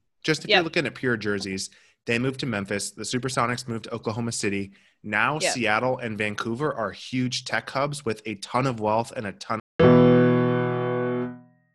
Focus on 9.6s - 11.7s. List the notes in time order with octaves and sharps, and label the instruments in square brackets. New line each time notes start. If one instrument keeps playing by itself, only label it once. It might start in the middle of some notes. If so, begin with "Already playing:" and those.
[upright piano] B2 E3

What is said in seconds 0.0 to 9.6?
Just if yep. you're looking at pure jerseys, they moved to Memphis. The Supersonics moved to Oklahoma City. Now yep. Seattle and Vancouver are huge tech hubs with a ton of wealth and a ton